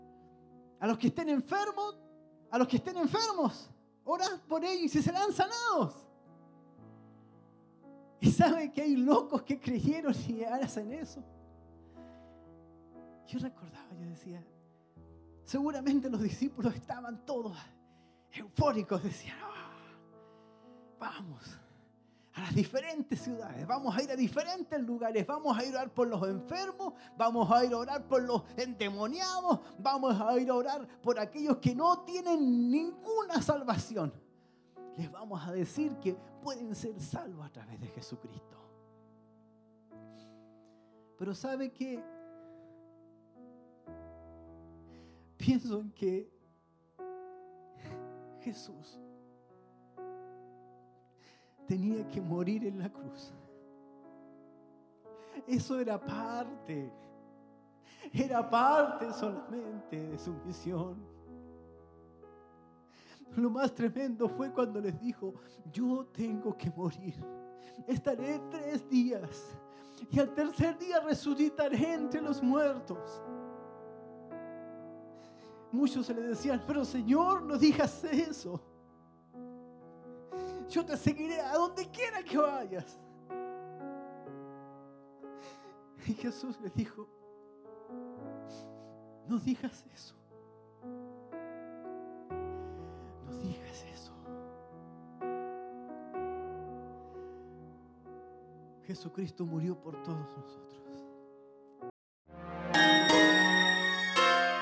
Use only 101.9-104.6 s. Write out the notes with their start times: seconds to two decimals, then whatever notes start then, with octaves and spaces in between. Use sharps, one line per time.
102.25 D#2 F3
102.74 F#3 D#4 G#5 A#6
103.09 D#4 G#4 B4 A#5
103.67 C#6 G#6 C#7
104.16 C4 F4 C5 D#5